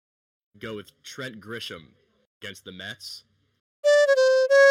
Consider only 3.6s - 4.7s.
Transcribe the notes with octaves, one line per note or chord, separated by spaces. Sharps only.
D5
C#5
C5
C#5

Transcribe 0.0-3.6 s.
Go with Trent Grisham against the Mets